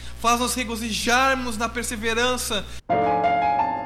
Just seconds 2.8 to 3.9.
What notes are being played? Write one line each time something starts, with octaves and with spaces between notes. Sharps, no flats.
G#2 F3 A3 D4 F5
G#5
F5
G#5
A5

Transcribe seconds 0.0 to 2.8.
Faz-nos regozijarmos na perseverança